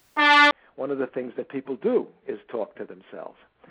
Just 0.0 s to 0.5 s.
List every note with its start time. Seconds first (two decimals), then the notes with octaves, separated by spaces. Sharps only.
0.18 D4